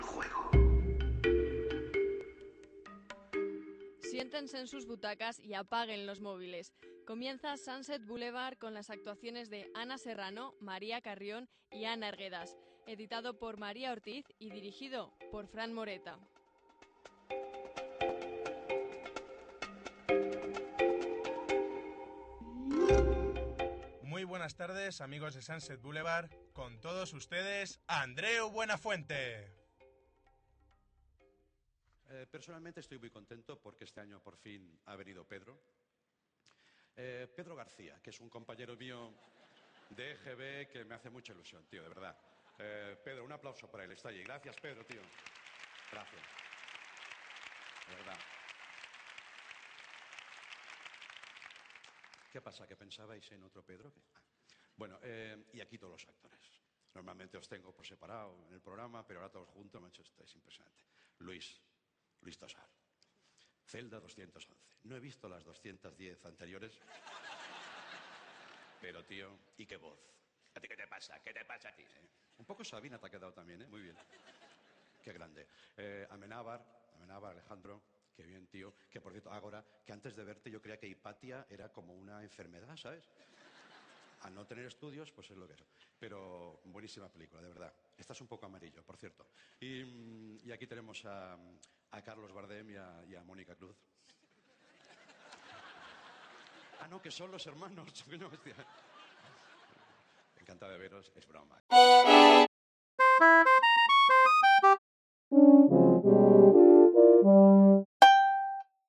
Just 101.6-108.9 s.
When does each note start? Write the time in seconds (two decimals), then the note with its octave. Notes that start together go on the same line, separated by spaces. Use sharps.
101.72 B3 B4 F#5
102.06 B3 D4 G4 G#4 E5 A5
102.99 C5
103.21 E4
103.46 C5
103.63 A#5
103.77 A#5
103.89 C#6
104.10 C5
104.26 D#6
104.43 G5
104.63 G4
105.33 C#4 D4
105.69 C#3 F3 F#3 G#3 C4
106.04 B2 G3 G#3 C#4 G4
106.52 D4 F4 G4 A4
106.94 E4 F4 A#4 D5
107.23 G3
108.02 G5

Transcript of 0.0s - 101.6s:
juego. Siéntense en sus butacas y apaguen los móviles. Comienza Sunset Boulevard con las actuaciones de Ana Serrano, María Carrión y Ana Erguedas, editado por María Ortiz y dirigido por Fran Moreta. Muy buenas tardes, amigos de Sunset Boulevard. Con todos ustedes, Andreu Buenafuente. Eh, personalmente estoy muy contento porque este año por fin ha venido Pedro. Eh, Pedro García, que es un compañero mío de EGB que me hace mucha ilusión, tío, de verdad. Eh, Pedro, un aplauso para él, está allí. Gracias, Pedro, tío. Gracias. De verdad. ¿Qué pasa? ¿Que pensabais en otro Pedro? Ah. Bueno, y aquí todos los actores. Normalmente os tengo por separado en el programa, pero ahora todos juntos, macho, esto es impresionante. Luis, Luis Tosar. Celda 211. No he visto las 210 anteriores. Pero, tío, ¿y qué voz? ¿A ti qué te pasa? ¿Qué te pasa a ti? eh? Un poco Sabina te ha quedado también, ¿eh? Muy bien. Qué grande. Eh, Amenábar, Amenábar, Alejandro, qué bien, tío. Que, por cierto, ahora, que antes de verte yo creía que hipatia era como una enfermedad, ¿sabes? Al no tener estudios, pues es lo que es. Pero buenísima película, de verdad. Estás un poco amarillo, por cierto. Y, mm, y aquí tenemos a, a Carlos Bardem y a, y a Mónica Cruz. Ah, no, que son los hermanos. Hostia. Encantado de veros. Es broma,